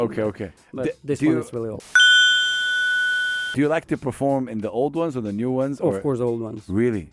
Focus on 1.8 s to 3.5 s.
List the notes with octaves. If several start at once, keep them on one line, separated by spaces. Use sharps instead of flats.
F#6 G7